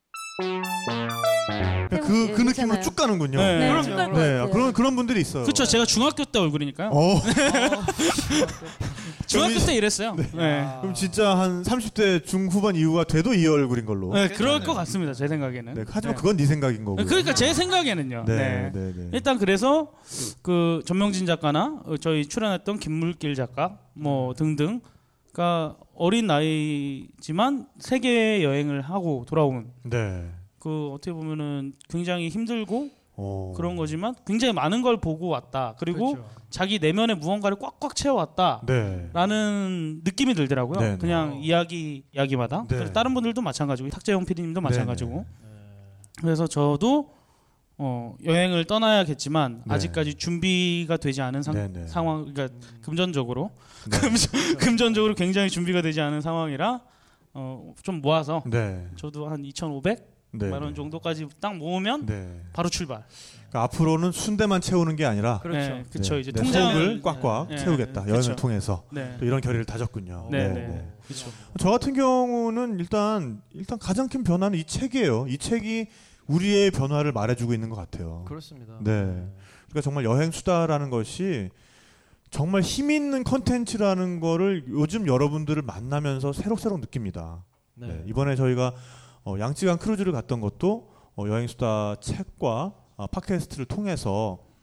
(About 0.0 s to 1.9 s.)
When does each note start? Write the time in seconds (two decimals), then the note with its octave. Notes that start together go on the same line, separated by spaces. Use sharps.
0.14 E6
0.39 F#3
0.63 A5
0.87 A#2
1.09 D6
1.23 E5
1.48 G#2
1.60 F#2